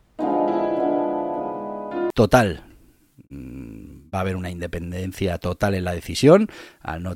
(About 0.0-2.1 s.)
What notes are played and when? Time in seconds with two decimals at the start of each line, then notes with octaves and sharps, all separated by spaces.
0.19 D3 F3 G#3 B3 D#4
0.48 E4
0.76 D3 F3 G#3 B3
1.34 G#3 B3 D#4
1.91 G#3 B3 D#4 F4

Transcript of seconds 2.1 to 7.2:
total Mm, va a haber una independencia total en la decisión, al no